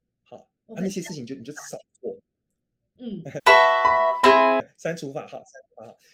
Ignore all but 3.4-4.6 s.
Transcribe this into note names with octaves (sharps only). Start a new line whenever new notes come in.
F#4 B4 E5 A5 B5
B5
C4 E4 G#4 B5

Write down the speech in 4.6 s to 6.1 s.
删除法好，删除法好。